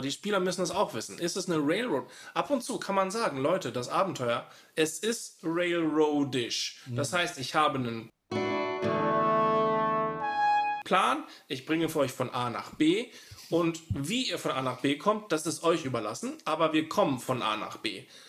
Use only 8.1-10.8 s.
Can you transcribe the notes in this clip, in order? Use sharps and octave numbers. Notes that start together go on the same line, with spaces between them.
D4 E4 F#4
E2 D3 A3
G#5